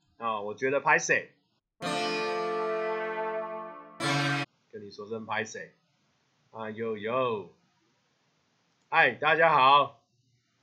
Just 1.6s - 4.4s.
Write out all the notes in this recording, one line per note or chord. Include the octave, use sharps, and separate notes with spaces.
F3 A3 D4
C#3 C#4 E4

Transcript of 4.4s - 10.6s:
跟你说声拍谁。啊，呦呦，嗨，大家好